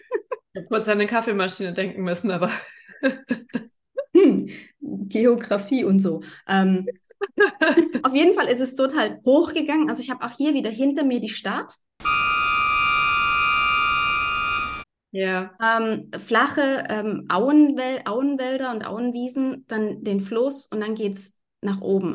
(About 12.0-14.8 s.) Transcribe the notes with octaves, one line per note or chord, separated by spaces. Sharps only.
D6 D#6 F6